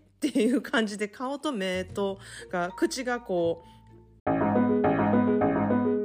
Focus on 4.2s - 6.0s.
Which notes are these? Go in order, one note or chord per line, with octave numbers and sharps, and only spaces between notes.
A1
G#2
B3
G#3
A1
G#2
B3
G#3
A1
G#2
B3
G#3